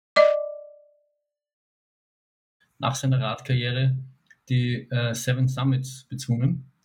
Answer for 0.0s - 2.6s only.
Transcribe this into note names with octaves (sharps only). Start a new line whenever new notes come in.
D5 D#5 D6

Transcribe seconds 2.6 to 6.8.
nach seiner Radkarriere die äh, Seven Summits bezwungen